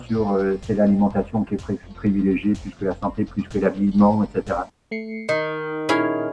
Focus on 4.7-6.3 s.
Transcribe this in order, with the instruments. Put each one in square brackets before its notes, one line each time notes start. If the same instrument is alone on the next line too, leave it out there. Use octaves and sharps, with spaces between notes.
[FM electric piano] A3 C7 C#7
[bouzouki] D#3 [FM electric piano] D#4 D#5
[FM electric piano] A#2 F6 [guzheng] C#4 E4 G#4